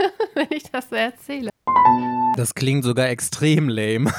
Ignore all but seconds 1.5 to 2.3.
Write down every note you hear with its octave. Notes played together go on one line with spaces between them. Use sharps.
C6
B5
B2 A5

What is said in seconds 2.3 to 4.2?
Das klingt sogar extrem lame.